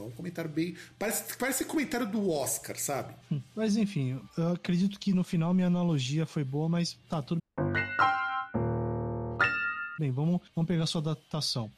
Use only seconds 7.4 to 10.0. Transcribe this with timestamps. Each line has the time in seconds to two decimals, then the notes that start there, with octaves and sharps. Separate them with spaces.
7.58 G1
7.75 F#6 A#6 C7 E7
7.99 G5 C6 E6 F6
8.54 D#1
9.40 D#6 F6 A6 A#6 E7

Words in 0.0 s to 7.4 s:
É um comentário bem. Parece, parece comentário do Oscar, sabe? Hum, mas enfim, eu acredito que no final minha analogia foi boa, mas tá, tudo